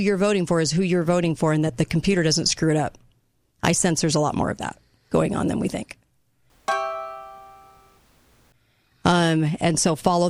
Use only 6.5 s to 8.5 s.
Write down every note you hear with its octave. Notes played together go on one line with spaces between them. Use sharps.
G4 E5 G5 C#6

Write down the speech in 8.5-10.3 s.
Um, and so follow